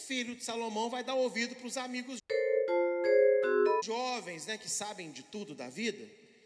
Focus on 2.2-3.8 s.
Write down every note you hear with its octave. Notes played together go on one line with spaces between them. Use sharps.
A4 A#4 C5 C#5
F4 C5 A5
G#4 C5 C#5
C4 F#4 G#4 E6
A4 D#5 B5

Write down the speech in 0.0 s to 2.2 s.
filho de Salomão vai dar ouvido para os amigos